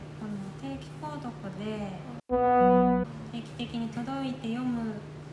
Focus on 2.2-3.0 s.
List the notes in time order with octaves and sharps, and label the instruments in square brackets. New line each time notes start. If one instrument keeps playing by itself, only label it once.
[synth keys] A#1 [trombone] B3
[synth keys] F#3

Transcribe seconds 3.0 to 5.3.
定期的に届いて読む